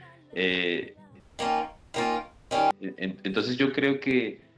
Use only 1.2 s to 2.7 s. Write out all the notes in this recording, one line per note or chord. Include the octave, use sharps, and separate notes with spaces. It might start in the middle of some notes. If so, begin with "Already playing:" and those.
D#3 A#3 C#4 F4
D#3 A#3 C#4 F4
D#3 G3 C#4 F4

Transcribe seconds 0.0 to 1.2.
Eh,